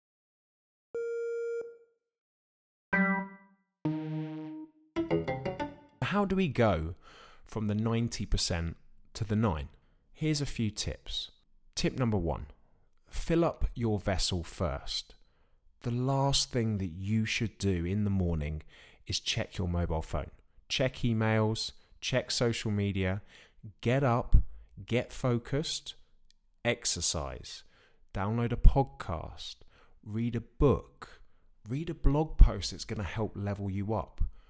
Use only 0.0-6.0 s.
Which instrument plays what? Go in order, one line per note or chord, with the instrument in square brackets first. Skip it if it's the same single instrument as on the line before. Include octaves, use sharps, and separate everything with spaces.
[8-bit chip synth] A#4
[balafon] F#3 B5 [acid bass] G3 [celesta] G6 B6
[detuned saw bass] D#3 [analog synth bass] D#4
[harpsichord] E4
E2
C3
F#3
D4